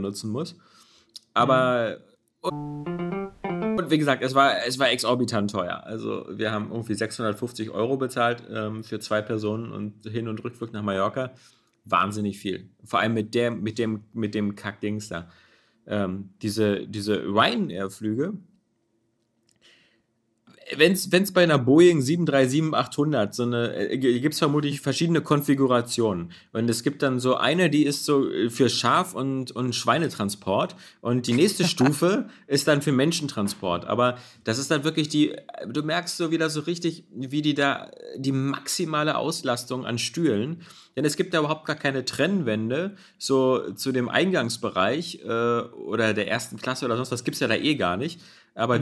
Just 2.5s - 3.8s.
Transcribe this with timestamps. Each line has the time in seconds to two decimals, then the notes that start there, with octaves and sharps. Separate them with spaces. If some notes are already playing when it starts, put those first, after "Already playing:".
Already playing: D3
2.86 F3
2.99 F3
3.12 G3
3.44 G3
3.49 F3
3.62 A3